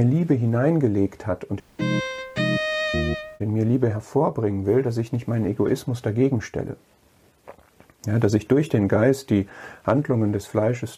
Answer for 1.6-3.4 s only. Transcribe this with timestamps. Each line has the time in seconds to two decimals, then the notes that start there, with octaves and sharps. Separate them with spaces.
1.79 C3 F3 G#3 D#4 C5
2.36 C3 F3 G#3 D#4 D#5
2.93 D#2 D#3 A#3 F4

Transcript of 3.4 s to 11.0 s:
in mir Liebe hervorbringen will, dass ich nicht meinen Egoismus dagegen stelle. Ja, dass ich durch den Geist die Handlungen des Fleisches